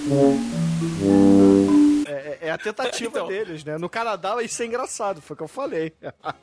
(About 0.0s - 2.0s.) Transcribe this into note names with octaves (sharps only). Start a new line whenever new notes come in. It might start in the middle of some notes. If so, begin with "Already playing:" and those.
Already playing: D4
C#3
A#3
E3
E4
G2
A#3
G4
D4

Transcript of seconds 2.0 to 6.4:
É, é a tentativa Então. deles, né? No Canadá isso é engraçado, foi o que eu falei.